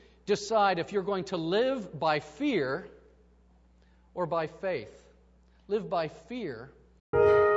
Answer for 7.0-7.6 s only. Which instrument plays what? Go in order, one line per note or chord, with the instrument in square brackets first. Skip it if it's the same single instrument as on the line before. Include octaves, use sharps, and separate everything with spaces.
[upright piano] G#4 A#4 [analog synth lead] D#5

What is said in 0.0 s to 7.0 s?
decide if you're going to live by fear or by faith live by fear